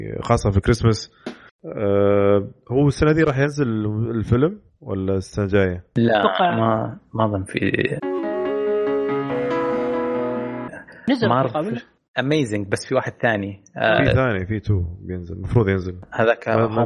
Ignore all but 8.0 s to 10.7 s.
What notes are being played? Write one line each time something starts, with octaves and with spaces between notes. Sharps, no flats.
C#4 F#4
G#3 E4
F#4
C#4 G#4
G#3
C#4
C#3
B1 B4
E4
B2
E4
B2
B2